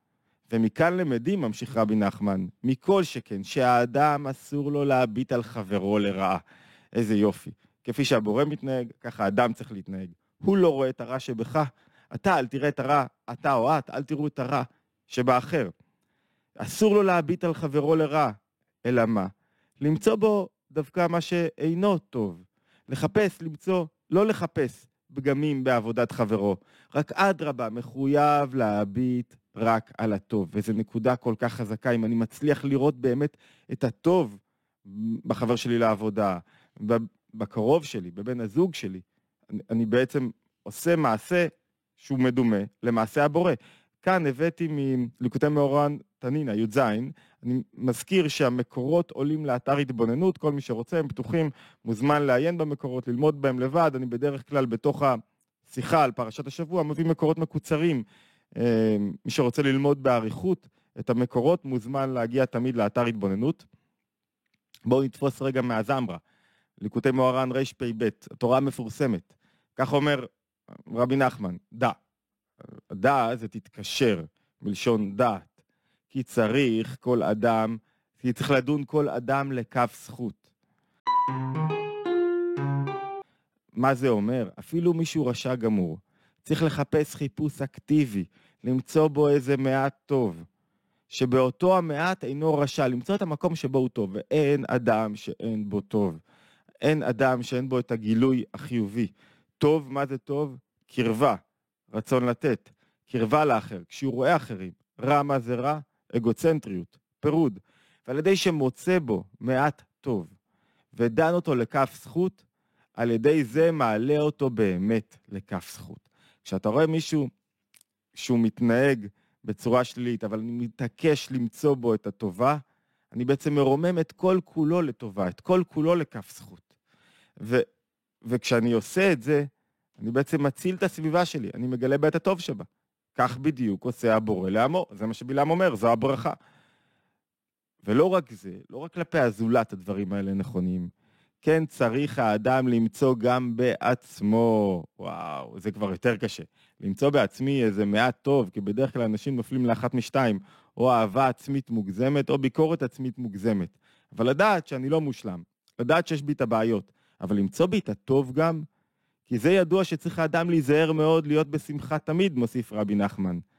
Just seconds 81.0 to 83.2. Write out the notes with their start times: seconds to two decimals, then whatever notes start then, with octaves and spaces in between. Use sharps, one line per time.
81.07 B5
81.28 C3
81.55 D#3
81.70 G#4
82.06 F4
82.57 C#3
82.87 G4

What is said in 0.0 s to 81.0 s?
ומכאן למדים, ממשיך רבי נחמן, מכל שכן, שהאדם אסור לו להביט על חברו לרעה. איזה יופי. כפי שהבורא מתנהג, ככה האדם צריך להתנהג. הוא לא רואה את הרע שבך, אתה אל תראה את הרע, אתה או את, אל תראו את הרע שבאחר. אסור לו להביט על חברו לרע, אלא מה? למצוא בו דווקא מה שאינו טוב. לחפש, למצוא, לא לחפש פגמים בעבודת חברו. רק אדרבה, מחויב להביט רק על הטוב. וזו נקודה כל כך חזקה, אם אני מצליח לראות באמת את הטוב בחבר שלי לעבודה, בקרוב שלי, בבן הזוג שלי, אני, אני בעצם עושה מעשה שהוא מדומה למעשה הבורא. כאן הבאתי מליקוטי מאורן תנינא, י"ז, אני מזכיר שהמקורות עולים לאתר התבוננות, כל מי שרוצה, הם פתוחים, מוזמן לעיין במקורות, ללמוד בהם לבד, אני בדרך כלל בתוך השיחה על פרשת השבוע מביא מקורות מקוצרים, אה, מי שרוצה ללמוד באריכות את המקורות, מוזמן להגיע תמיד לאתר התבוננות. בואו נתפוס רגע מהזמרה, ליקוטי מוהר"ן רפ"ב, התורה המפורסמת. כך אומר רבי נחמן, דע. דע זה תתקשר, מלשון דעת. כי צריך כל אדם, כי צריך לדון כל אדם לכף זכות.